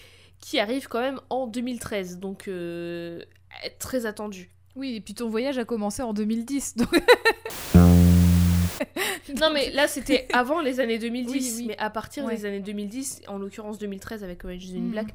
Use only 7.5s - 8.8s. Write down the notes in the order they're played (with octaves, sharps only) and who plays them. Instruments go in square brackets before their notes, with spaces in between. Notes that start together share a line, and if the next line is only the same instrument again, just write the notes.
[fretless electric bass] F2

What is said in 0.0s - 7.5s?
qui arrive quand même en 2013, donc euh, très attendue. Oui, et puis ton voyage a commencé en 2010. Donc...